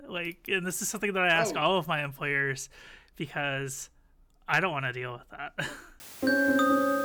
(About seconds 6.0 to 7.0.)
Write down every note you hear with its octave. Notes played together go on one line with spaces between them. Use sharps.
C4
C#4 G6
C4
D#6
C#4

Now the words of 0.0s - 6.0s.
Like, and this is something that I ask oh. all of my employers because I don't want to deal with that.